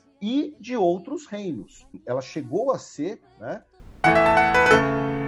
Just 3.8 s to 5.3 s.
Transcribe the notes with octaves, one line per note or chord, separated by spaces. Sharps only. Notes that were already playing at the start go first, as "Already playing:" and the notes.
E2 E3 A3 F#5
E5
A5
F#5
B4
B4
C#3 A3 A4